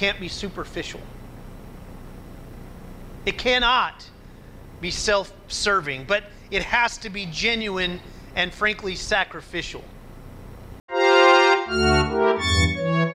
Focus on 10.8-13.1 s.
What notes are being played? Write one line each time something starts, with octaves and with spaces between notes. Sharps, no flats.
F4 G4 C5 F5 A#5
D2 A3 F#4 F6
A3 E4 G4 A#4
E2 G2 C#6 A6
E3 C#5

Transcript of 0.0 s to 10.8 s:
can't be superficial. It cannot be self serving, but it has to be genuine and frankly sacrificial